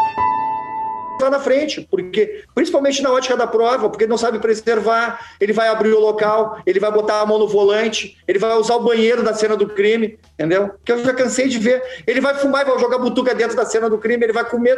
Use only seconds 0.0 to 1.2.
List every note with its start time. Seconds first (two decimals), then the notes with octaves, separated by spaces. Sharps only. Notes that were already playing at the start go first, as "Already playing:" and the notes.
Already playing: A5
0.18 B5